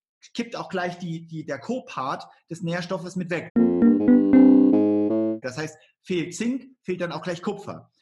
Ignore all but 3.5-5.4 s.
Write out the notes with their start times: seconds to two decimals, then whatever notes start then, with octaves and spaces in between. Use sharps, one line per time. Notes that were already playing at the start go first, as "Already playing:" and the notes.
3.56 F2 A#3
3.82 G2 A#3
3.99 G#2
4.08 G2 B3
4.33 G2 C4
4.72 G#2
5.10 A2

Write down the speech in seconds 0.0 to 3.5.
kippt auch gleich die, die, der Co-Part des Nährstoffes mit weg.